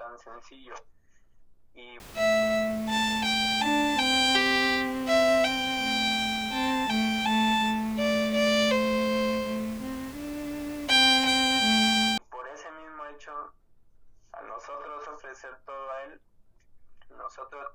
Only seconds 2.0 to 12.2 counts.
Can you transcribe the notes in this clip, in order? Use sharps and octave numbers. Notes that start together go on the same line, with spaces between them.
A3 E5
A5
G5
D4 A5
C4 G5
G4
E5
G5
A3
C4 A5
A3 G5
A3 A5
A3
D5
D5
C5
A3
C4
D4
C4 G5
G5
A3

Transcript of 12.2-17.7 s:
por ese mismo hecho, a nosotros ofrecer todo a Él, nosotros